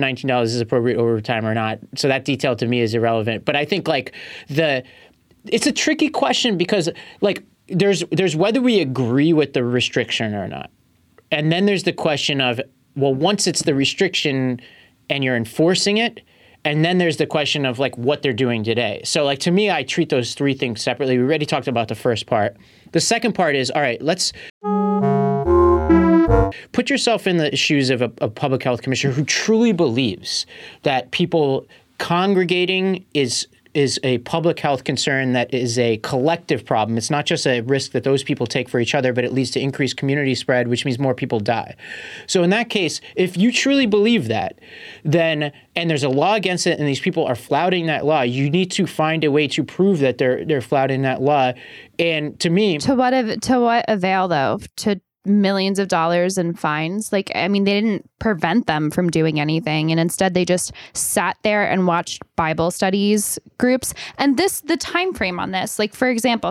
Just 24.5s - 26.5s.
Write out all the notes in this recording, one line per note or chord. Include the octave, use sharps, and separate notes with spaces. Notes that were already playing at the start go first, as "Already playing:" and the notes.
G3 G#4
C#3
D#2 F4
F#3 E4
A1 G2 A#4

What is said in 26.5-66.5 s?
put yourself in the shoes of a, a public health commissioner who truly believes that people congregating is is a public health concern that is a collective problem. It's not just a risk that those people take for each other, but it leads to increased community spread, which means more people die. So in that case, if you truly believe that, then and there's a law against it and these people are flouting that law, you need to find a way to prove that they're they're flouting that law. And to me, to what to what avail though? To millions of dollars in fines. Like I mean, they didn't prevent them from doing anything, and instead they just sat there and watched Bible studies groups. And this the time frame on this, like for example,